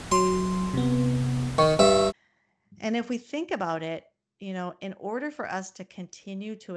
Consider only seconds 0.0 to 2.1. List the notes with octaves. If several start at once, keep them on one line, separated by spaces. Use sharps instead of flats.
F#3 C6
C3 B3
D#3 C#6
G2 E5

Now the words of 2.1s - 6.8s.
And if we think about it, you know, in order for us to continue to